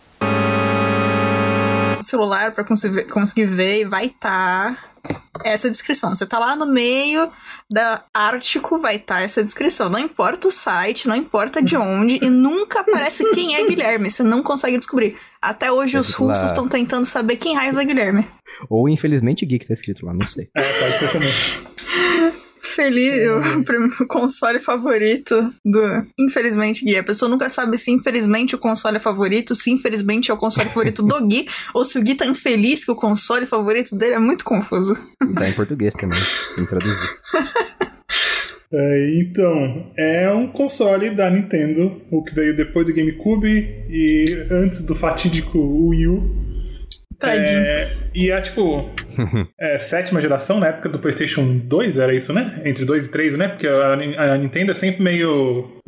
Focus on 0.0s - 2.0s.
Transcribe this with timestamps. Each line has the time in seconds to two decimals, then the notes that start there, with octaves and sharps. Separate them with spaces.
0.21 G#2 G3 A3 C#4 D#6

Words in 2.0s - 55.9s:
celular para conseguir, conseguir ver e vai estar tá essa descrição. Você tá lá no meio da Ártico, vai estar tá essa descrição. Não importa o site, não importa de onde, e nunca aparece quem é Guilherme. Você não consegue descobrir. Até hoje os russos estão tentando saber quem raios é Guilherme. Ou infelizmente Geek tá escrito lá, não sei. É, pode ser também. Feliz, o console favorito do. Infelizmente, Gui. A pessoa nunca sabe se infelizmente o console é favorito, se infelizmente é o console favorito do Gui, ou se o Gui tá infeliz que o console favorito dele é muito confuso. Tá em português também, tem que traduzir. É, então, é um console da Nintendo, o que veio depois do GameCube e antes do fatídico Wii U Tadinho. É, e é tipo. é, sétima geração, na época do PlayStation 2, era isso, né? Entre 2 e 3, né? Porque a, a Nintendo é sempre meio.